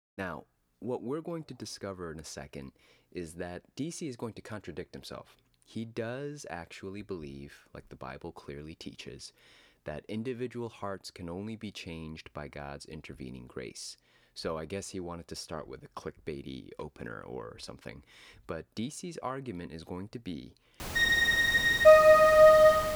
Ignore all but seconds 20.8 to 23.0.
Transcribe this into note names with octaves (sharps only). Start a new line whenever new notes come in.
A#6
D#5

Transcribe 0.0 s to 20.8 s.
Now, what we're going to discover in a second is that DC is going to contradict himself. He does actually believe, like the Bible clearly teaches, that individual hearts can only be changed by God's intervening grace. So I guess he wanted to start with a clickbaity opener or something. But DC's argument is going to be